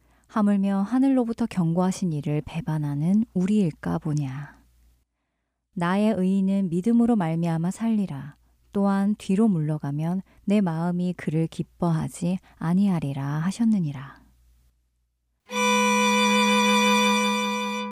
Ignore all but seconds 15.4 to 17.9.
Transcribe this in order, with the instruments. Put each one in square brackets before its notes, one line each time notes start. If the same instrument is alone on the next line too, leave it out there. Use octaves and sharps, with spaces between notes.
[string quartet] G#3 B4 D6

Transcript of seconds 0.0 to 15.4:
하물며 하늘로부터 경고하신 이를 배반하는 우리일까 보냐. 나의 의인은 믿음으로 말미암아 살리라. 또한 뒤로 물러가면 내 마음이 그를 기뻐하지 아니하리라 하셨느니라.